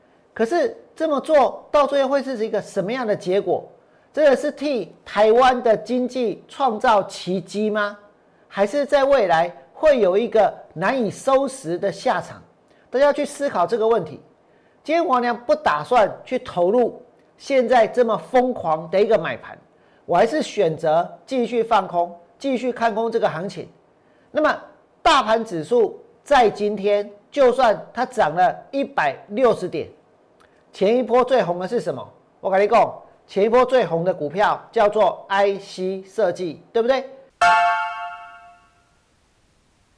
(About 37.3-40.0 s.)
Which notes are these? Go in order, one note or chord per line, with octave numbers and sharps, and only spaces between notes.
F5 A5 C#6 E6 F6 G6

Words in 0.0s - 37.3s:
可是这么做到最后会是一个什么样的结果？这个是替台湾的经济创造奇迹吗？还是在未来会有一个难以收拾的下场？大家要去思考这个问题。今天王良不打算去投入现在这么疯狂的一个买盘，我还是选择继续放空，继续看空这个行情。那么大盘指数在今天，就算它涨了一百六十点，前一波最红的是什么？我跟你讲，前一波最红的股票叫做 IC 设计，对不对？